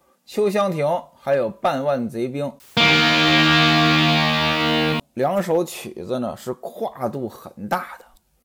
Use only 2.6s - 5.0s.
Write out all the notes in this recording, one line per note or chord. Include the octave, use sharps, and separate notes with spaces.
D#3 A#3